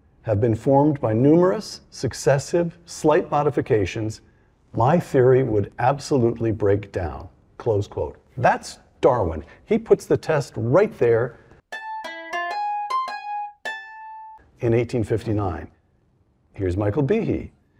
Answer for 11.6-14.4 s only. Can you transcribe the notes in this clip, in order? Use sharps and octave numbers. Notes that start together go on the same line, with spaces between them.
A5
E4
F4
G#5
C6
G#5
A5